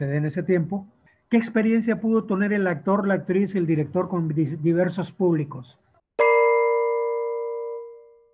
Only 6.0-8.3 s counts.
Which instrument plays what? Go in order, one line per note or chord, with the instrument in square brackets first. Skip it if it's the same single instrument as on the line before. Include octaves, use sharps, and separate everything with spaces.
[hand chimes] A#4 D5 B5 C7